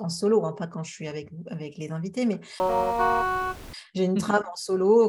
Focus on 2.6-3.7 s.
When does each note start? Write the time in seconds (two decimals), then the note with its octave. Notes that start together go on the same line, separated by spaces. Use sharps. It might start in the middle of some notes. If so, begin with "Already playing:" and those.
Already playing: F#3
2.68 A#3
2.99 F#4